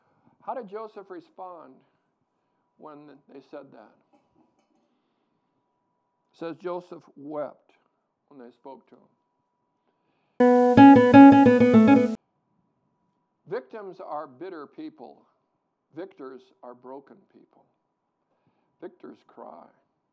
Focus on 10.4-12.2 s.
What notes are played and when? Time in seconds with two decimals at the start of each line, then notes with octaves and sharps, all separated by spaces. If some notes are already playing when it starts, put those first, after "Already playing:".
Already playing: B3
10.77 C#4
10.96 B3
11.14 C#4
11.32 C#4
11.46 B3
11.60 B3
11.73 A3
11.87 C#4
11.96 B3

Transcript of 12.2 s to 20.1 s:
Victims are bitter people. Victors are broken people. Victors cry.